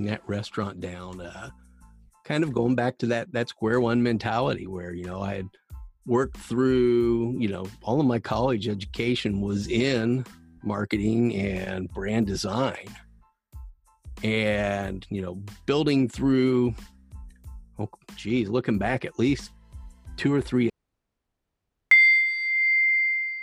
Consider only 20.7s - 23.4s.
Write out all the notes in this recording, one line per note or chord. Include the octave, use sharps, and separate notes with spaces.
C7